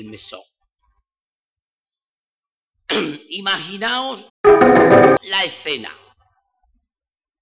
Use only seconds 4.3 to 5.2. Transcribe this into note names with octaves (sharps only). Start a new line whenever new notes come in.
E4 G4 G#4
B3 C4 F4
F#2 E3 C4
A2 G3 B3 C4
C#4 G4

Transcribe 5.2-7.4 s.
la escena.